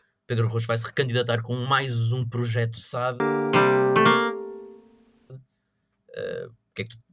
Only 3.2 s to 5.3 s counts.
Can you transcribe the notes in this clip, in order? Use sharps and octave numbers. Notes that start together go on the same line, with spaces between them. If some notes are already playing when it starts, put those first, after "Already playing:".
Already playing: D3 A#3 G4
C3 G3
A3
A#3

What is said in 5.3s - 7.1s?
Uh, o, que é que